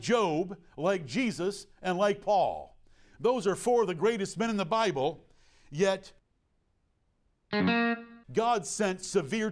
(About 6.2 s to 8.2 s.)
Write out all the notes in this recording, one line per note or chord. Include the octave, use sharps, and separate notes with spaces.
G#3
F#2
A#3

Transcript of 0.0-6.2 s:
Job, like Jesus, and like Paul. Those are four of the greatest men in the Bible, yet